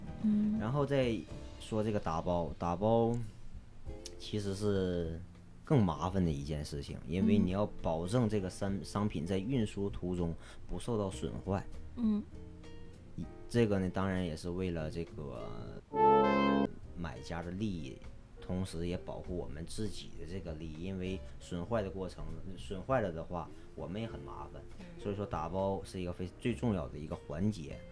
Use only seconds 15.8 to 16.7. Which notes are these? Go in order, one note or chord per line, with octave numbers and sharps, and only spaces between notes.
C#2 C#3 A4
C5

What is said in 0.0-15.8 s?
嗯，然后再说这个打包，打包其实是。更麻烦的一件事情，因为你要保证这个商商品在运输途中不受到损坏。嗯，这个呢，当然也是为了这个